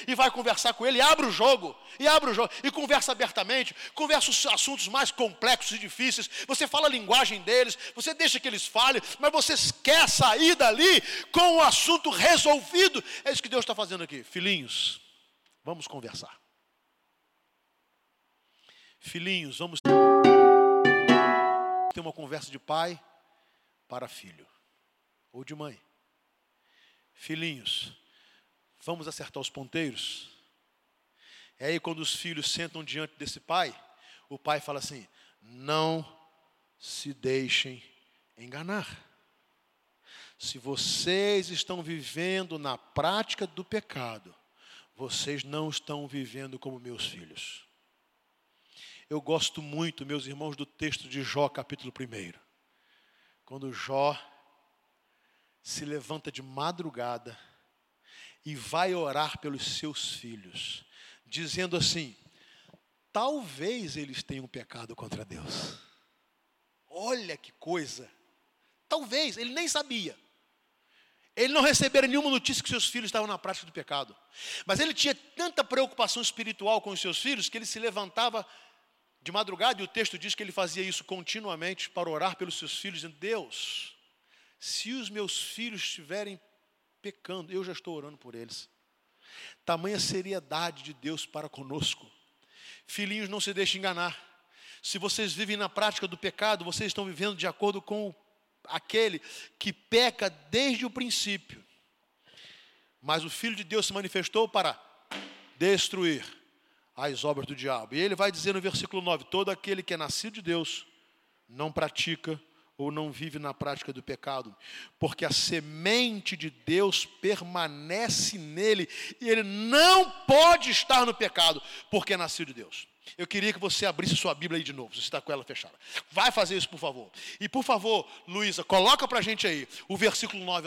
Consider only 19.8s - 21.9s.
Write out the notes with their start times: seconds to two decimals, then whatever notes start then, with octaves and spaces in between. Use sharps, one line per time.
19.85 C#4 G4
20.24 G4 F#5
20.85 D5
21.08 F#4 E5 G#5 B5